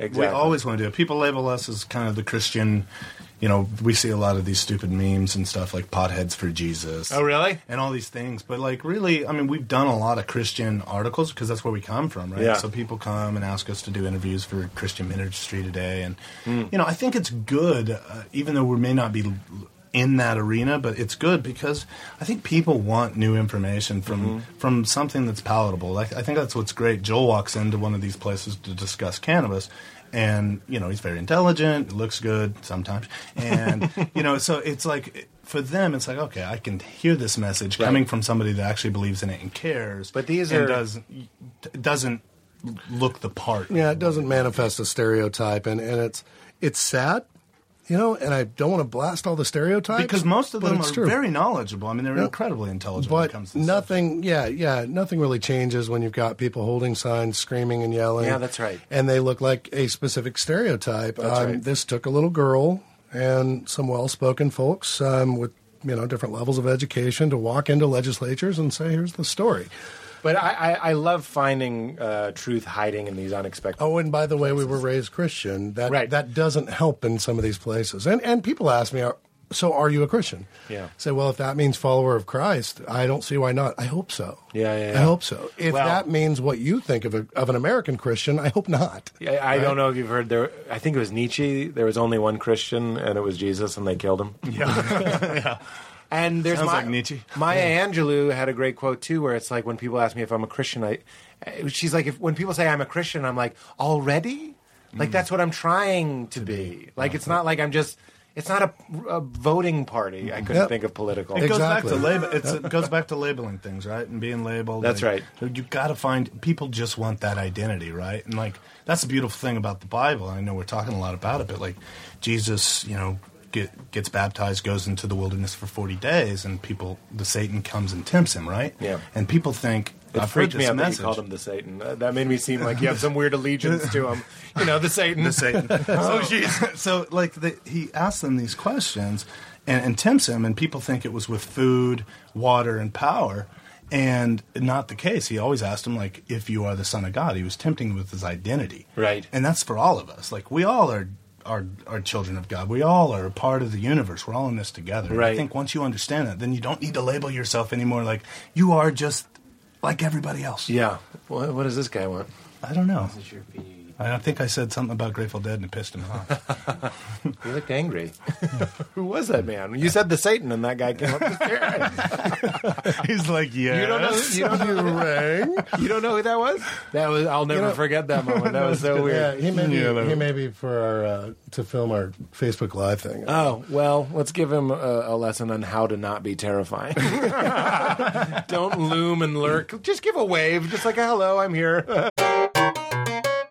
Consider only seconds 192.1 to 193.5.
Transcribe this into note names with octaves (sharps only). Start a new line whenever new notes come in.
F#3 G3 A#3 G4
D#3 E4 B4 C#5
D#4
B2
A#3
C#4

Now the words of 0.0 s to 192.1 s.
Exactly. We always want to do it. People label us as kind of the Christian. You know, we see a lot of these stupid memes and stuff like potheads for Jesus. Oh, really? And all these things, but like really, I mean, we've done a lot of Christian articles because that's where we come from, right? Yeah. So people come and ask us to do interviews for Christian Ministry Today, and Hmm. you know, I think it's good, uh, even though we may not be in that arena, but it's good because I think people want new information from Mm-hmm. from something that's palatable. Like, I think that's what's great. Joel walks into one of these places to discuss cannabis, and you know he's very intelligent, looks good sometimes, and you know, so it's like for them, it's like okay, I can hear this message Right. coming from somebody that actually believes in it and cares. But these and are- does doesn't look the part. Yeah, it doesn't manifest a stereotype, and, and it's it's sad, you know. And I don't want to blast all the stereotypes because most of them are true. very knowledgeable. I mean, they're Yeah. incredibly intelligent when it But comes to this nothing, yeah, yeah, nothing really changes when you've got people holding signs, screaming and yelling. Yeah, that's right. And they look like a specific stereotype. That's um, right. This took a little girl and some well-spoken folks um, with you know different levels of education to walk into legislatures and say, "Here's the story." But I, I, I love finding uh, truth hiding in these unexpected. Oh, and by the way, we were raised Christian. That Right. that doesn't help in some of these places. And and people ask me, "Are- "So are you a Christian?" Yeah. Say, well, if that means follower of Christ, I don't see why not. I hope so. Yeah, yeah, I hope so. If Well- that means what you think of a, of an American Christian, I hope not. I, I don't know if you've heard there. I think it was Nietzsche. There was only one Christian, and it was Jesus, and they killed him. Yeah. Yeah. And there's Sounds Ma- like Nietzsche. Maya Angelou had a great quote too, where it's like when people ask me if I'm a Christian, I, uh, she's like, if when people say I'm a Christian, I'm like, already, like that's what I'm trying to be. Like it's not like I'm just. It's not a, a voting party. I couldn't Yep. think of political. It goes back to label. It's, it goes back to labeling things, right? And being labeled. That's Like, right. You got to find people just want that identity, right? And like that's the beautiful thing about the Bible. I know we're talking a lot about it, but like Jesus, you know, get, gets baptized, goes into the wilderness for forty days, and people, the Satan comes and tempts him, right? Yeah. And people think It I've freaked me out that you message. called him the Satan. Uh, that made me seem like you have some weird allegiance to him. You know, the Satan. the Satan. oh, jeez. So, like, the, he asks them these questions and, and tempts him, and people think it was with food, water, and power, and not the case. He always asked him, like, if you are the Son of God. He was tempting him with his identity, Right. And that's for all of us. Like, we all are. Are, are children of God. We all are a part of the universe. We're all in this together. And I think once you understand that, then you don't need to label yourself anymore. Like you are just like everybody else. Yeah. What, what does this guy want? I don't know. This is your feed. I think I said something about Grateful Dead and it pissed him off. You looked angry. Who was that man? You said the Satan, and that guy came up the stairs. He's like, yeah. You don't know. You don't know. You rang. You don't know who that was? That was. I'll never know- forget that moment. That was so Yeah, weird. he may be. Yeah, that- he may be for our uh, to film our Facebook Live thing. Oh well, let's give him a, a lesson on how to not be terrifying. don't loom and lurk. Just give a wave, just like a hello, I'm here.